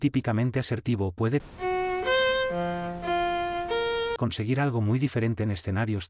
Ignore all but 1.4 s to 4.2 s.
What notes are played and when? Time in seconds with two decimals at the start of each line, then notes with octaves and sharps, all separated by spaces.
1.59 F#4
2.04 C5
2.50 F3
3.03 F4
3.69 A#4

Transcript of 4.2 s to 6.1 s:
conseguir algo muy diferente en escenarios